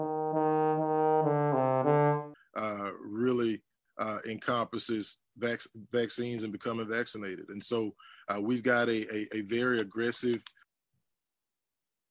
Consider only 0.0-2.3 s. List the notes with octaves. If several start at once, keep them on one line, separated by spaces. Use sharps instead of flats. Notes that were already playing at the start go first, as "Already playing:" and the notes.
Already playing: D#3
D#3
D#3
D3
C3
D3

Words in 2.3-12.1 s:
uh, really uh, encompasses vac- vaccines and becoming vaccinated, and so uh, we've got a, a, a very aggressive